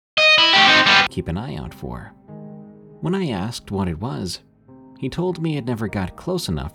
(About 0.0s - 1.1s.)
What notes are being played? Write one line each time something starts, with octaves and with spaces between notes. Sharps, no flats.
D#5
E4
A3 G4
C4 D#4
G3 B3